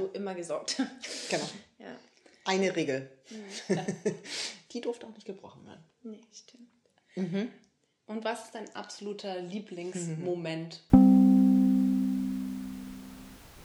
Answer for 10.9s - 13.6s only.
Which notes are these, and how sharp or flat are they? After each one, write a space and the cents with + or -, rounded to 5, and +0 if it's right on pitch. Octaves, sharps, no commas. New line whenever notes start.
G3 +0 C4 -15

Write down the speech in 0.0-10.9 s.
du immer gesorgt. Genau. ja. Eine Regel. Die durfte auch nicht gebrochen werden. Nee, stimmt. Mhm. Und was ist dein absoluter Lieblingsmoment mhm.